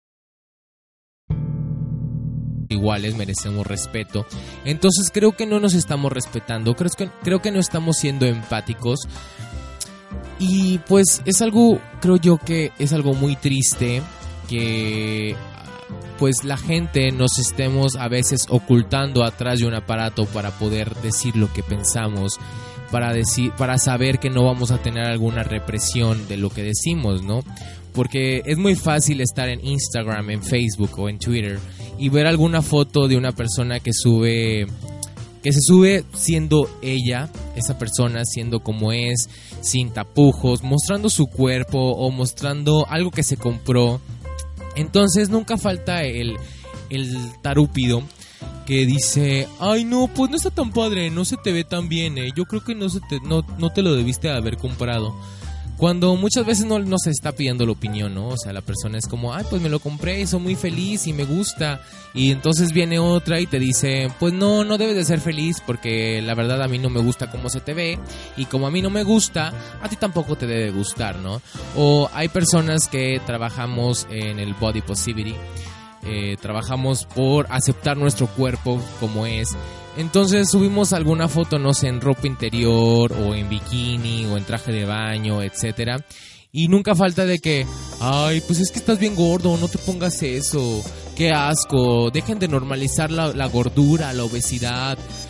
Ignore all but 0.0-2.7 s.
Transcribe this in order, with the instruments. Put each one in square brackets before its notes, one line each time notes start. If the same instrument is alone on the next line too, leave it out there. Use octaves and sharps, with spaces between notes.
[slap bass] D#1 D3 E3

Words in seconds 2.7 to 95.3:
iguales, merecemos respeto. Entonces creo que no nos estamos respetando, creo que, creo que no estamos siendo empáticos. Y pues es algo, creo yo que es algo muy triste que pues la gente nos estemos a veces ocultando atrás de un aparato para poder decir lo que pensamos, para decir para saber que no vamos a tener alguna represión de lo que decimos, ¿no? Porque es muy fácil estar en Instagram, en Facebook o en Twitter y ver alguna foto de una persona que sube que se sube siendo ella, esa persona siendo como es, sin tapujos, mostrando su cuerpo o mostrando algo que se compró. Entonces nunca falta el, el tarúpido que dice, ay no, pues no está tan padre, no se te ve tan bien, eh. yo creo que no, se te, no, no te lo debiste haber comprado. Cuando muchas veces no, no, se está pidiendo la opinión, ¿no? O sea, la persona es como, ay, pues me lo compré y soy muy feliz y me gusta. Y entonces viene otra y te dice, pues no, no debes de ser feliz porque la verdad a mí no me gusta cómo se te ve. Y como a mí no me gusta, a ti tampoco te debe gustar, ¿no? O hay personas que trabajamos en el body positivity. Eh, trabajamos por aceptar nuestro cuerpo como es entonces subimos alguna foto, no sé, en ropa interior o en bikini o en traje de baño, etcétera. Y nunca falta de que, ay, pues es que estás bien gordo, no te pongas eso, qué asco, dejen de normalizar la, gordura, la obesidad,